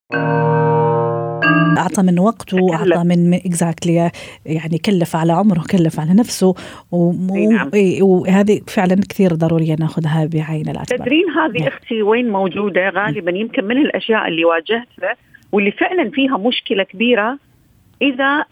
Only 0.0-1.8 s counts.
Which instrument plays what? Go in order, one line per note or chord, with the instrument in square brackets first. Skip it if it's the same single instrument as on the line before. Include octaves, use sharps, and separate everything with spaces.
[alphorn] A#2 [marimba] D#3 C#4
[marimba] E3 D4 D#4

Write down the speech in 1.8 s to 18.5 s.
أعطى من وقته أعطى من اكزاكتلي يعني كلف على عمره كلف على نفسه نعم. وهذه فعلا كثير ضروريه نأخذها بعين الاعتبار. تدرين هذه نعم. أختي وين موجودة؟ غالبا يمكن من الأشياء اللي واجهتها واللي فعلا فيها مشكلة كبيرة إذا